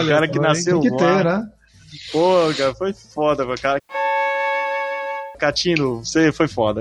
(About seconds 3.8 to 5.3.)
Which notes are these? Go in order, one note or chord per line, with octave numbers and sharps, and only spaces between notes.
C#5 A5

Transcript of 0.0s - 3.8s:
o Olha cara que nasceu Tem que lá. ter, né? Pô, cara, foi foda, cara.